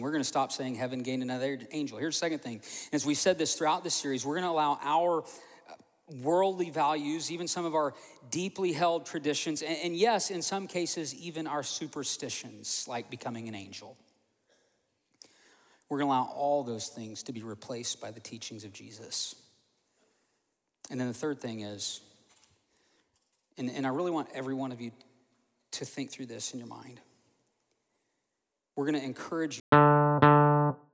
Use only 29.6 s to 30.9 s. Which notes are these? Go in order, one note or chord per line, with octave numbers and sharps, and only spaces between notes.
D3
D3